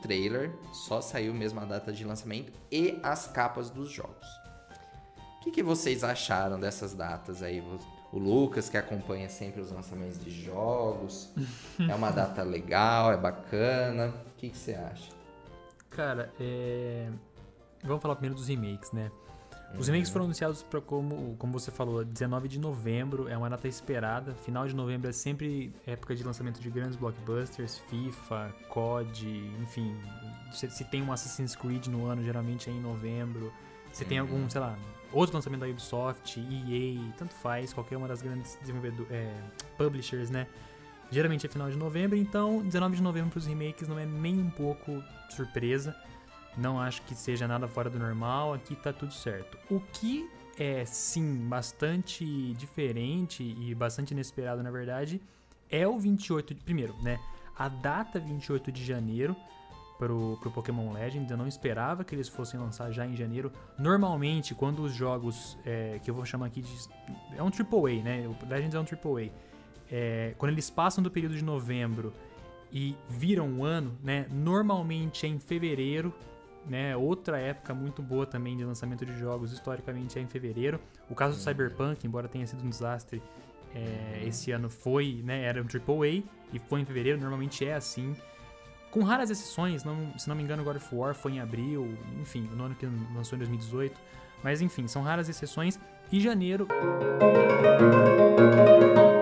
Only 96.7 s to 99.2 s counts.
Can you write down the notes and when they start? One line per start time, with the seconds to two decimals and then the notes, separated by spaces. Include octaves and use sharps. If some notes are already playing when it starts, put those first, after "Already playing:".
Already playing: C#3 A#4
96.81 F3
97.01 C#3
97.20 G#3 C5
97.35 C#3 A#4
97.49 C#5
97.59 C#3 D#5
97.79 A#2 C#5
97.92 C5
97.99 G#3
98.06 C#5
98.18 G#3
98.37 A#2 C#5
98.52 C#5
98.57 G#3
98.66 D#5
98.77 A#2 C#5
98.96 G#3 D#4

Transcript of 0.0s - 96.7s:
trailer, só saiu mesmo a data de lançamento e as capas dos jogos. O que, que vocês acharam dessas datas aí? O Lucas, que acompanha sempre os lançamentos de jogos. é uma data legal, é bacana. O que, que você acha? Cara, é... Vamos falar primeiro dos remakes, né? Os remakes foram anunciados para como, como você falou, 19 de novembro, é uma data esperada. Final de novembro é sempre época de lançamento de grandes blockbusters, FIFA, COD, enfim. Se, se tem um Assassin's Creed no ano, geralmente é em novembro. Se tem algum, sei lá, outro lançamento da Ubisoft, EA, tanto faz, qualquer uma das grandes é, publishers, né? Geralmente é final de novembro, então 19 de novembro para os remakes não é nem um pouco surpresa. Não acho que seja nada fora do normal, aqui tá tudo certo. O que é sim bastante diferente e bastante inesperado, na verdade, é o 28 de. Primeiro, né? A data 28 de janeiro pro, pro Pokémon Legends. Eu não esperava que eles fossem lançar já em janeiro. Normalmente, quando os jogos, é, que eu vou chamar aqui de. É um AAA, né? O Legends é um AAA. É, quando eles passam do período de novembro e viram um ano, né? Normalmente é em fevereiro, né? Outra época muito boa também de lançamento de jogos, historicamente é em fevereiro. O caso do Cyberpunk, embora tenha sido um desastre, é, esse ano foi, né? Era um AAA e foi em fevereiro, normalmente é assim. Com raras exceções, não, se não me engano, God of War foi em abril, enfim, no ano que lançou em 2018. Mas enfim, são raras exceções. E janeiro